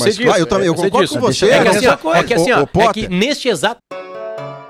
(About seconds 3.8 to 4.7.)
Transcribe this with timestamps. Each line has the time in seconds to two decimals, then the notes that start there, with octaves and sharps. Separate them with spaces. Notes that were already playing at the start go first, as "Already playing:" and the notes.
3.91 F#3 C#5
4.14 A3
4.38 C#3 D5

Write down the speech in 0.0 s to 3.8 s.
Eu mas claro, eu, também, eu sei concordo com você. É que mas- assim, ó, é que, assim, ó, ô, é que neste exato.